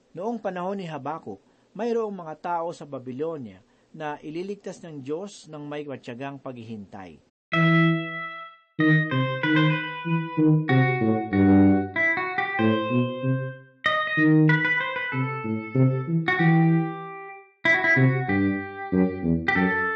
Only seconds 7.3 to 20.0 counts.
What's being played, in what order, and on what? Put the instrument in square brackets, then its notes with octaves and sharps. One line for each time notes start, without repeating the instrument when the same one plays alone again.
[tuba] E3 [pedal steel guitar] E5
[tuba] D#3 [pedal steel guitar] D#5
[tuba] C3 [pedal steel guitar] C5
[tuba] D#3 [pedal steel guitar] B4
[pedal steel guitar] C5
B4
[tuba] E3
D#3
[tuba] C3 [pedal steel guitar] F#4
[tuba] A2
[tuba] G2 [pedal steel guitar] F#4
[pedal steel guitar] E4
F#4
G4
[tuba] A2 [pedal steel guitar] C5
[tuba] B2
C3
[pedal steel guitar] D#5
D#5
[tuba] D#3
[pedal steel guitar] B4
B4
C5
B4
[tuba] C3 [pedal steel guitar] A4
[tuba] A2
C3
E3
[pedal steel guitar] F#4
[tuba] E3 [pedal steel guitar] G4
[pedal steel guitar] E4
F#4
E4
[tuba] C3 [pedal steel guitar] F#4
[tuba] G2 [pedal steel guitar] G4
[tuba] F#2
E2
[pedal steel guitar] G4
[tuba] F#2 [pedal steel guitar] A4